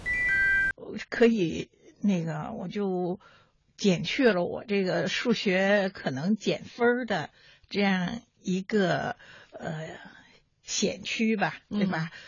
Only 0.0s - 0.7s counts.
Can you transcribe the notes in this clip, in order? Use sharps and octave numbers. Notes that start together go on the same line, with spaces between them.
B6
D7
B6
G6